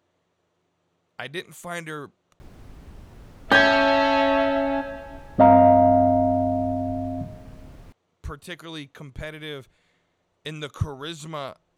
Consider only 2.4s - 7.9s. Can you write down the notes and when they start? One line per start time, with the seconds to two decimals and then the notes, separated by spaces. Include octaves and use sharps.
3.52 C#4 E5 A5 G6 G#6
5.38 G2 C4 D#5 F5 A#5